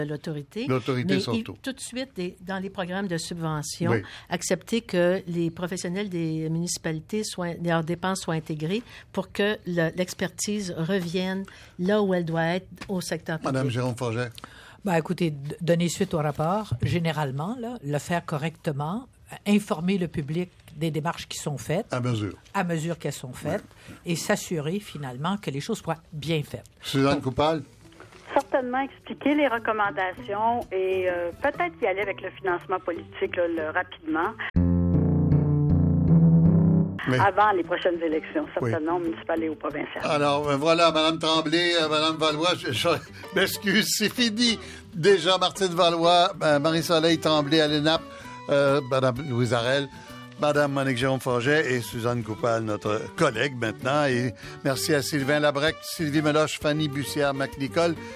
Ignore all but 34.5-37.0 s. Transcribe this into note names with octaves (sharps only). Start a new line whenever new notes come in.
F2
D3
D3
F2
E3
G2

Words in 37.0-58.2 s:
avant les prochaines élections, certainement municipales et au provinciales. Alors euh, voilà, Mme Tremblay, euh, Mme Valois, je, m'excuse, c'est fini. Déjà, Martine Valois, Marie-Soleil Tremblay à l'ENAP, Mme Louise Arel. Madame Monique Jérôme Forget et Suzanne Coupal, notre collègue maintenant. Merci à Sylvain Labrec, Sylvie Meloche, Fanny bussière-macnicole